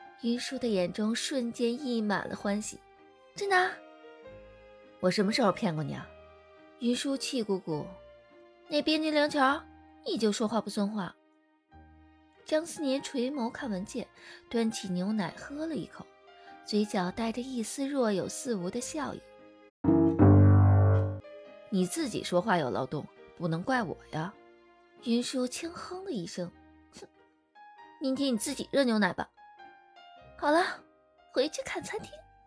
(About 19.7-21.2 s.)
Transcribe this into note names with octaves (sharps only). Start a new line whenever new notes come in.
F#2 E3
G1 G2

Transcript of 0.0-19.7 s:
云舒的眼中瞬间溢满了欢喜，真的？我什么时候骗过你啊？云舒气鼓鼓，那冰激凌球，你就说话不算话。张思年垂眸看文件，端起牛奶喝了一口，嘴角带着一丝若有似无的笑意。